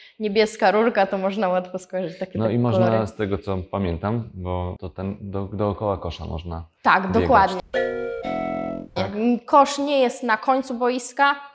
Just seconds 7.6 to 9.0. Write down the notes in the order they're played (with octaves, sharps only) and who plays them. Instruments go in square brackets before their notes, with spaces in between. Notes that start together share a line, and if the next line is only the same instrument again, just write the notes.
[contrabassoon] B2 [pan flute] A#4 [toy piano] C5 D#5 F5
[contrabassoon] F1 [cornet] E5 [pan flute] F#5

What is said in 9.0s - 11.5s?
tak? Kosz nie jest na końcu boiska,